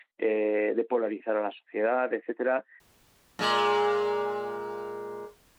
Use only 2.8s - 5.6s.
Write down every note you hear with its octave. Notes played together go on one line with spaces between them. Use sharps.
A#2 G#3